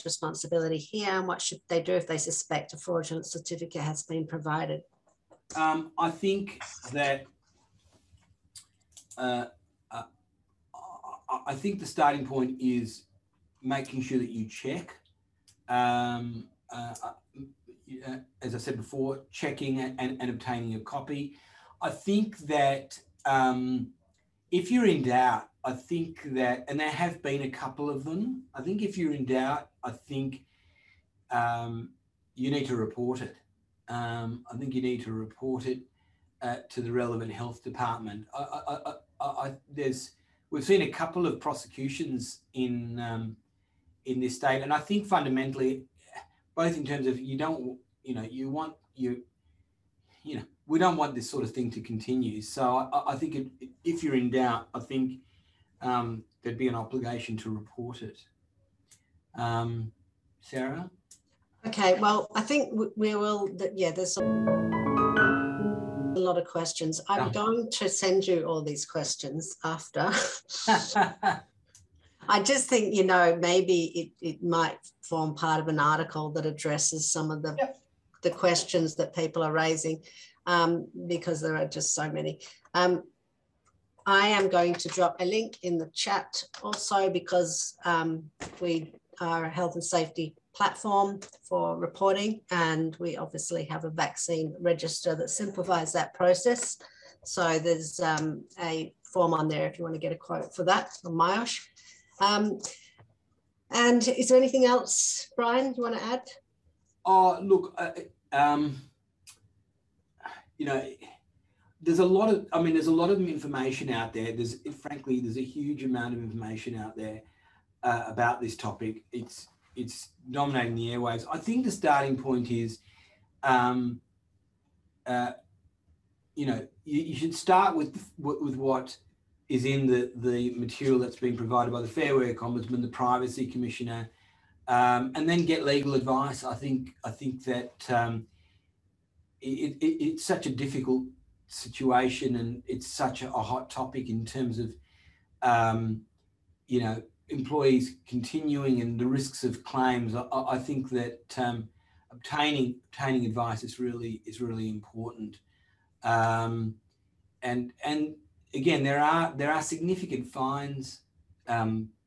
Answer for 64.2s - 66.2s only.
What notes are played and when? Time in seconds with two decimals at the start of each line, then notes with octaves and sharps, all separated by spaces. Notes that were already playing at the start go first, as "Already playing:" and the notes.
Already playing: E3 A3 C#5
64.47 E3 C#5
64.72 B5
64.85 C#4 C#6
64.97 D#6
65.17 F#6
65.21 C#3 E6
65.58 G#3
65.96 C#3